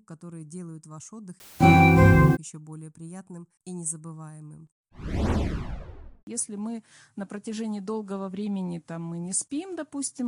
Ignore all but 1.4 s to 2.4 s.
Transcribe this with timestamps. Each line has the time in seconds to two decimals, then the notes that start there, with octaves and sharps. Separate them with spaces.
1.60 F#2 E3 C4 F#4 G5
1.96 G2 A#3 C5
2.13 D3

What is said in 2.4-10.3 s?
еще более приятным и незабываемым. Если мы на протяжении долгого времени там мы не спим, допустим,